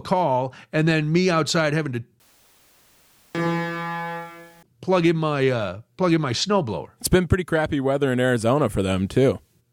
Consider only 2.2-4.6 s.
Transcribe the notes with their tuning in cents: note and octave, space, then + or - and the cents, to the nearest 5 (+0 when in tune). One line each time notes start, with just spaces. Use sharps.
E3 +35